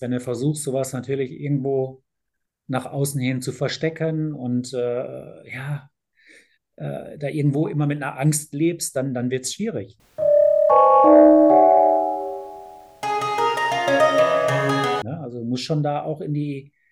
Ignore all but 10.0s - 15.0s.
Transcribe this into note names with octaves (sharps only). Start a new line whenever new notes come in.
D5 D#5
B4 C5 G#5 A5 C#6
D#4 D5 E5
G4 C#5 E5 F#5 G#5
G#4
G#4
A#4
A#5
F4
C#4
D#5
E3
C#3
G#4
B3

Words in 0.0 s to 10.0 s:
Wenn du versuchst, sowas natürlich irgendwo nach außen hin zu verstecken und äh, ja, äh, da irgendwo immer mit einer Angst lebst, dann, dann wird es schwierig.